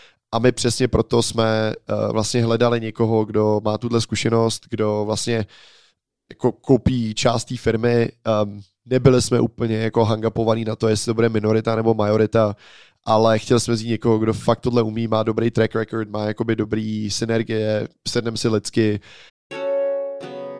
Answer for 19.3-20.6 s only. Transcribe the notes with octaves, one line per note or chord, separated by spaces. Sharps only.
C#4 F#4 A4 C#5
C#3 F#3 B3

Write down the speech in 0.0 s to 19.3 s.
A my přesně proto jsme uh, vlastně hledali někoho, kdo má tuhle zkušenost, kdo vlastně jako koupí část té firmy. Um, nebyli jsme úplně jako hangapovaný na to, jestli to bude minorita nebo majorita, ale chtěl jsme vzít někoho, kdo fakt tohle umí, má dobrý track record, má jakoby dobrý synergie, sedneme si lidsky